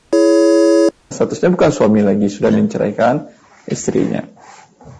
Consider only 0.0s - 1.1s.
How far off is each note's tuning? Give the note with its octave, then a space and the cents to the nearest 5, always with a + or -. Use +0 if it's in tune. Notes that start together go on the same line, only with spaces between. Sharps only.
E4 +15 G#4 +20 C#5 +15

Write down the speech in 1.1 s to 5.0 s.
statusnya bukan suami lagi, sudah menceraikan istrinya.